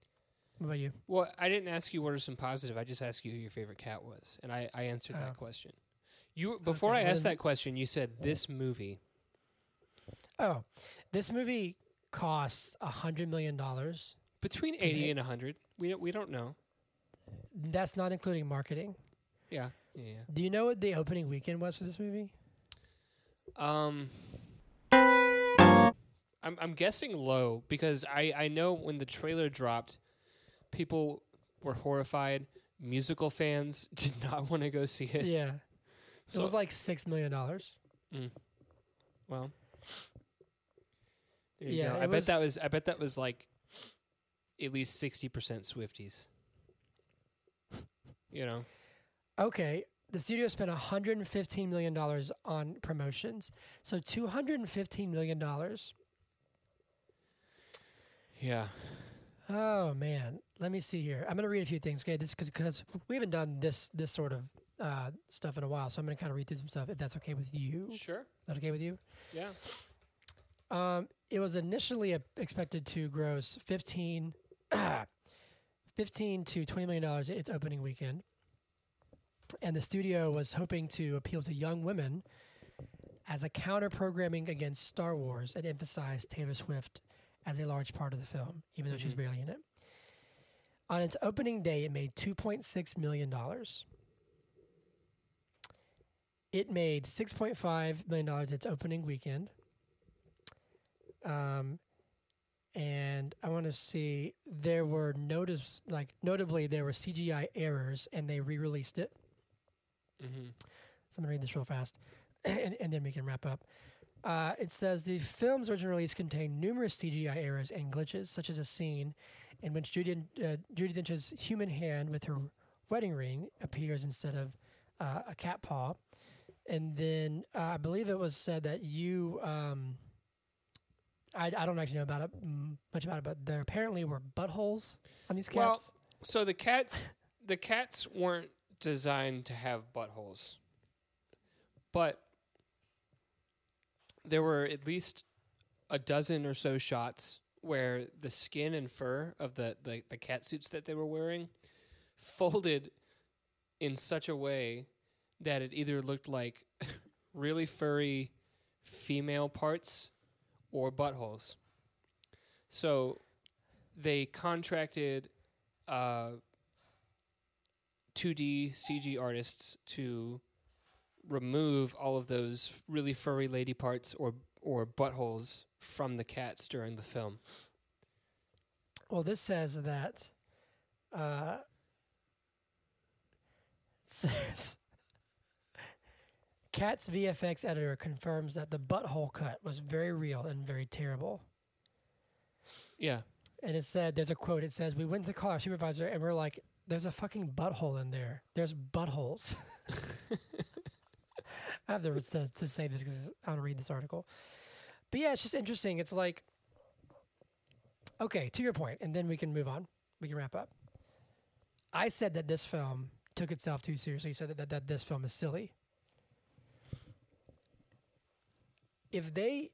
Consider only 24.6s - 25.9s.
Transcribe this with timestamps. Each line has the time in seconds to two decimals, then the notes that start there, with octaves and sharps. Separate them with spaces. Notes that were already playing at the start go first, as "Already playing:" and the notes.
24.92 C4 B4
25.59 G2 F3 A#3 C#5 A5